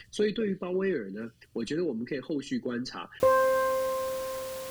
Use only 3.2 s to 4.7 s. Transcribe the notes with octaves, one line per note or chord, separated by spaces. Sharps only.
C5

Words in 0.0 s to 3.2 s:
所以对于鲍威尔呢，我觉得我们可以后续观察。